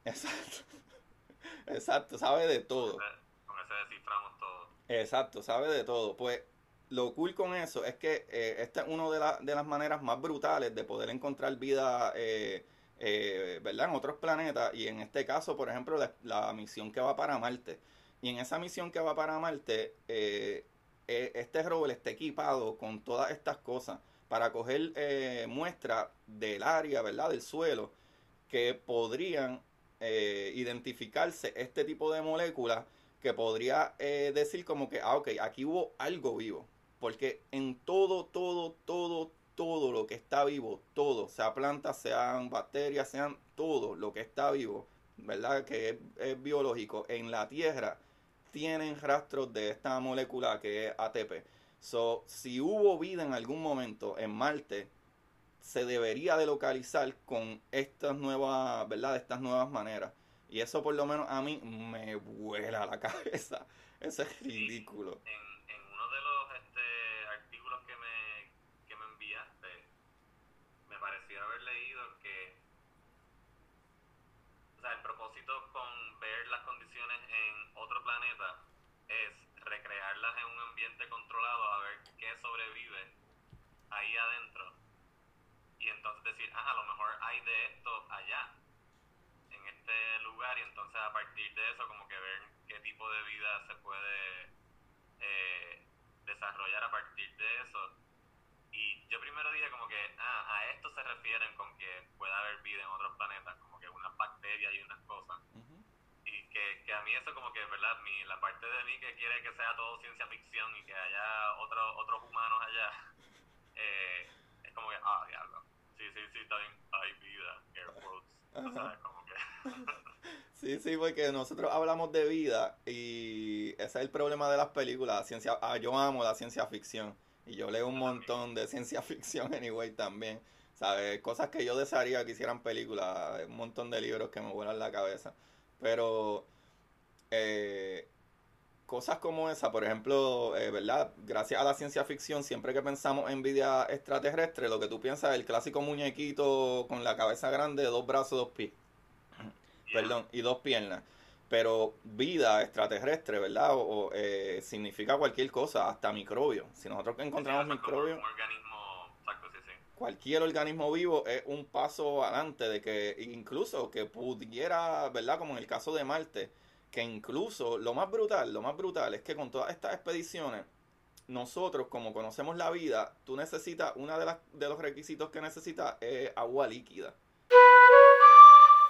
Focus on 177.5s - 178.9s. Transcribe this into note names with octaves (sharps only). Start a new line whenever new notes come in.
B4
C#5
D6